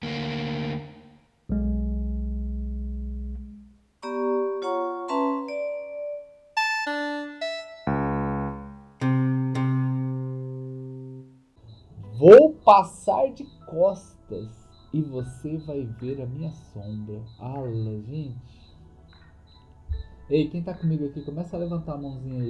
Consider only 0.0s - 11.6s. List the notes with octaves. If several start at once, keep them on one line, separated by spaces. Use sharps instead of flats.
D2 A#3
B1 G#3
B3 G4 D5 A#5 C#6
F4 C#5 F#5 A#5 C#6
C#4 B4 E5 A5 A#5 C6
D5
A5
D4
E5
C#2
C3
C3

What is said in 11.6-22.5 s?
Vou passar de costas e você vai ver a minha sombra. Ala, gente. Ei, quem tá comigo aqui, começa a levantar a mãozinha aí.